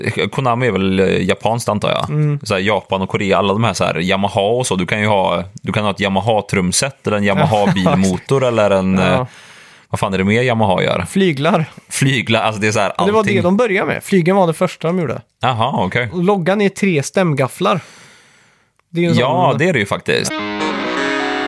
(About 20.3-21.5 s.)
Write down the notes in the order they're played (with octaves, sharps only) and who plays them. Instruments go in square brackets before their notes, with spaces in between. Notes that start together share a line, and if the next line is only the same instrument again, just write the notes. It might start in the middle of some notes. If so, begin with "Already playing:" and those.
Already playing: [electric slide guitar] D#4
G#3
[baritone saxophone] D#3 [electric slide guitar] F#3
[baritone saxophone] C#3
[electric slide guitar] D#4
[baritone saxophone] B2
[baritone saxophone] C#3 [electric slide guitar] D#4
[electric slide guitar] F#4